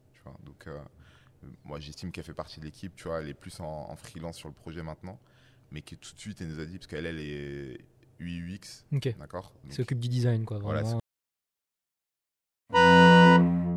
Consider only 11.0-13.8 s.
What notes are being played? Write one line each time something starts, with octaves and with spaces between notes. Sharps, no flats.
F2 B4 A#5 B5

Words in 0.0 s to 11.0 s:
Tu vois. Donc, euh, moi, j'estime qu'elle fait partie de l'équipe. Tu vois, elle est plus en, en freelance sur le projet maintenant, mais que tout de suite, elle nous a dit, parce qu'elle, elle est UX, Ok. d'accord S'occupe du design, quoi. Voilà, Vraiment.